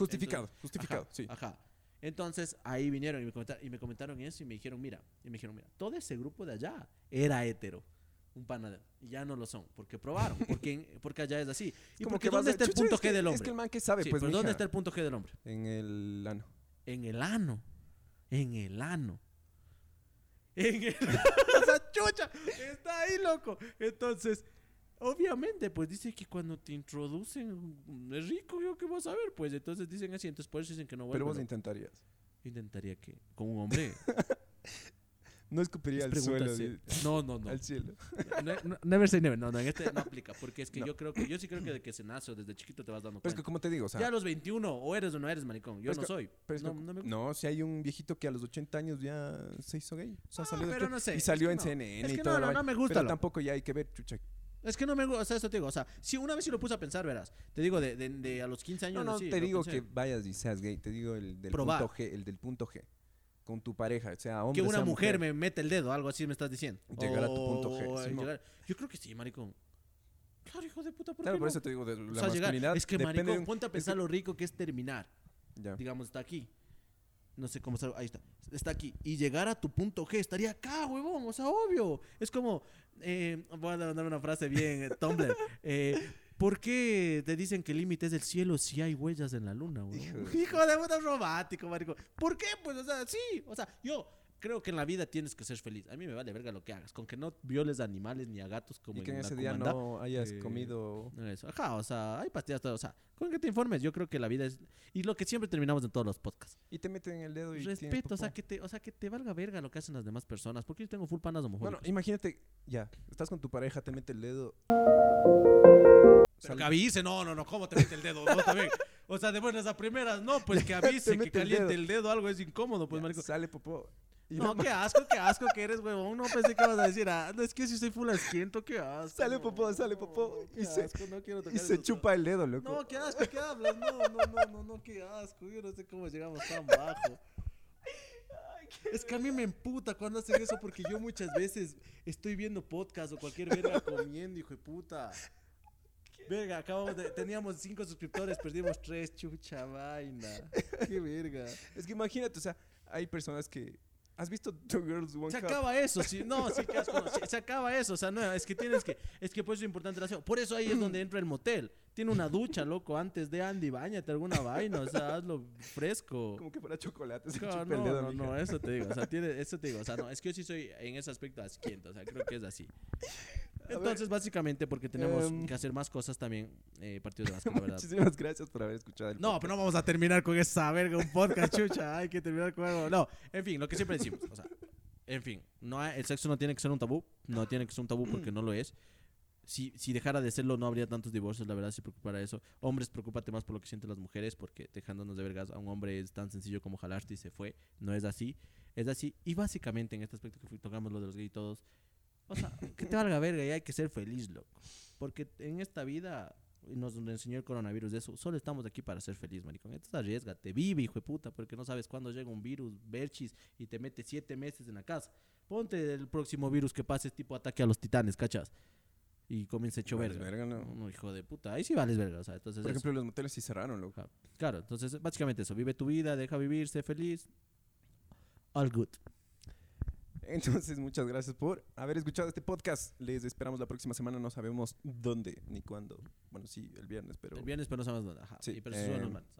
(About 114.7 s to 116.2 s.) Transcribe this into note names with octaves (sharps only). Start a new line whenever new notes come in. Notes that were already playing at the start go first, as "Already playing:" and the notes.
Already playing: A#3 F5
A#3 D#5
F5
D#5
F3 C5
A#4
F3 C5
A#4
A#3 G4